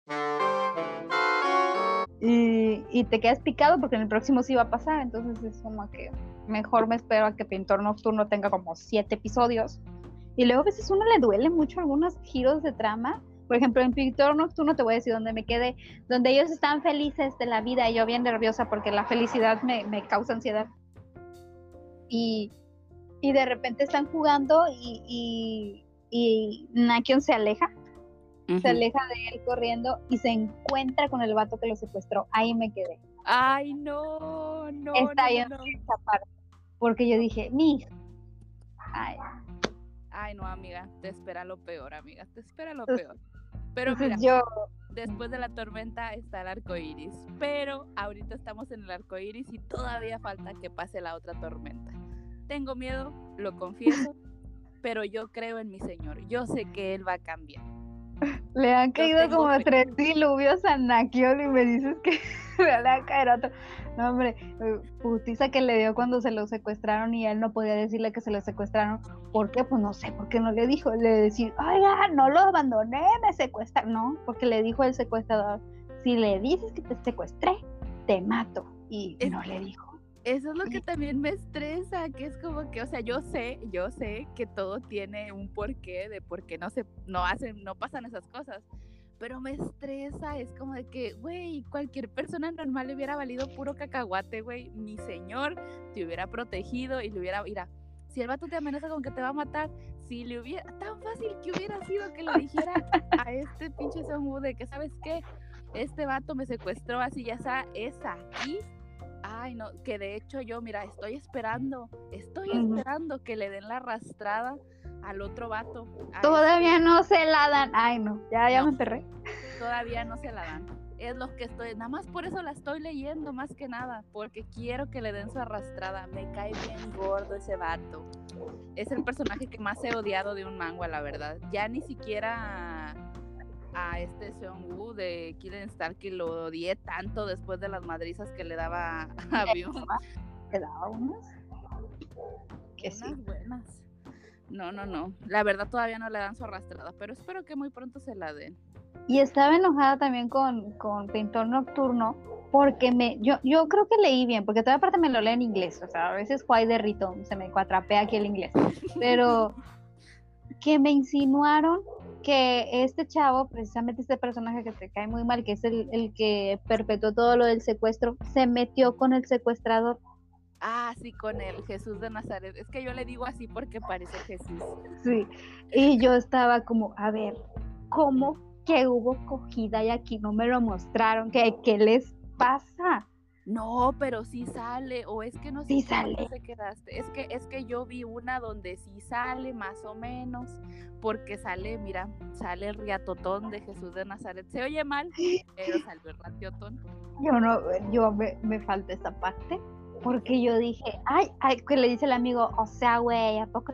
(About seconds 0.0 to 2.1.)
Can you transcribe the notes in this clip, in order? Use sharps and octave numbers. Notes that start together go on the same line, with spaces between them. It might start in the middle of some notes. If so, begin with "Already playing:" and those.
D3
G3 G4 A4 C5
D2 C3 E3
D#4 F#4 A4 B4 C5 F5
C#4 F4 F#4 C#5
G3 A#3 D#4 A4 C#5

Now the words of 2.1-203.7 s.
Y, y te quedas picado porque en el próximo sí va a pasar, entonces es como que mejor me espero a que Pintor Nocturno tenga como siete episodios. Y luego a veces uno le duele mucho algunos giros de trama. Por ejemplo, en Pintor Nocturno te voy a decir donde me quedé, donde ellos están felices de la vida y yo bien nerviosa porque la felicidad me, me causa ansiedad. Y, y de repente están jugando y, y, y Nakion se aleja se aleja de él corriendo y se encuentra con el vato que lo secuestró. Ahí me quedé. Ay, no, no, Está no, bien no, no. esa parte. Porque yo dije, mi. Ay, Ay, no, amiga, te espera lo peor, amiga, te espera lo peor. Pero mira, yo, después de la tormenta está el arco iris, pero ahorita estamos en el arco iris y todavía falta que pase la otra tormenta. Tengo miedo, lo confieso, pero yo creo en mi Señor. Yo sé que Él va a cambiar. le han caído como fe. tres diluvios a Nakiol y me dices que le va a caer otro. No, hombre, eh, putiza que le dio cuando se lo secuestraron y él no podía decirle que se lo secuestraron. ¿Por qué? Pues no sé, ¿por qué no le dijo? Le decir, oiga, no lo abandoné, me secuestraron. No, porque le dijo el secuestrador, si le dices que te secuestré, te mato. y no le dijo. Eso es lo que también me estresa, que es como que, o sea, yo sé, yo sé que todo tiene un porqué de por qué no se, no hacen, no pasan esas cosas, pero me estresa, es como de que, güey, cualquier persona normal le hubiera valido puro cacahuate, güey, mi señor te hubiera protegido y le hubiera, mira, si el vato te amenaza con que te va a matar, si le hubiera, tan fácil que hubiera sido que le dijera a este pinche Son de que, ¿sabes qué? Este vato me secuestró así, ya está, es aquí Ay, no, que de hecho yo, mira, estoy esperando, estoy esperando que le den la arrastrada al otro vato. Todavía no se la dan. Ay, no, ya, ya me enterré. Todavía no se la dan. Es lo que estoy, nada más por eso la estoy leyendo, más que nada, porque quiero que le den su arrastrada. Me cae bien gordo ese vato. Es el personaje que más he odiado de un manga, la verdad. Ya ni siquiera a este Seon Woo de Killing Star que lo odié tanto después de las madrizas que le daba a Byung. ¿Te daba unas? Que sí. buenas. No, no, no. La verdad todavía no le dan su arrastrada, pero espero que muy pronto se la den. Y estaba enojada también con, con Pintor Nocturno porque me, yo, yo creo que leí bien, porque toda parte me lo lee en inglés, o sea, a veces Juay de Rito se me cuatrapea aquí el inglés, pero que me insinuaron que este chavo, precisamente este personaje que te cae muy mal, que es el, que perpetuó todo lo del secuestro, se metió con el secuestrador. Ah, sí, con el Jesús de Nazaret. Es que yo le digo así porque parece Jesús. Sí, y yo estaba como, a ver, ¿cómo que hubo cogida y aquí no me lo mostraron? ¿Qué, qué les pasa? No, pero sí sale, o es que no sé sí sale. se quedaste. Es que, es que yo vi una donde sí sale, más o menos, porque sale, mira, sale el riatotón de Jesús de Nazaret. Se oye mal, pero salió el riatotón. Yo no, yo me, me falta esa parte. Porque yo dije, ay, ay, que le dice el amigo, o sea, güey, ¿a poco